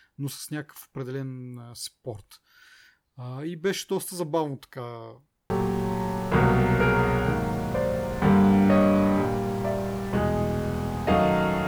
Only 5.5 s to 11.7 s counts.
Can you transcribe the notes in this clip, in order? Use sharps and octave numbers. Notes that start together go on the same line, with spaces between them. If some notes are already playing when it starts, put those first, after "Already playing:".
Already playing: A#2 F#3 A3 G4 A4
C2 B2 F#3 A#3
G#4 A#4
G#2 D#3 F#3 A#3
C5 D5
G2 D3 G3 A#3
C#5 D#5
A#2 G3 A#3
D5 E5
E2 B2 G#3
F#2 D#3 F#3 A3 D#5 F5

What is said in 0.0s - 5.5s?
Но с някакъв определен а, спорт. А, и беше доста забавно така